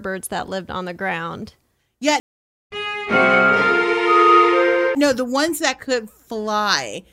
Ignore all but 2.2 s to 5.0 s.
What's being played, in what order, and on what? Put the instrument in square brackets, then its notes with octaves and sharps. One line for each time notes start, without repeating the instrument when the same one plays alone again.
[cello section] G#4
[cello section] C3 G3 F#4 [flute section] G#4 F6
[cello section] F4 A4 A#4
[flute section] G#4 D#6
C5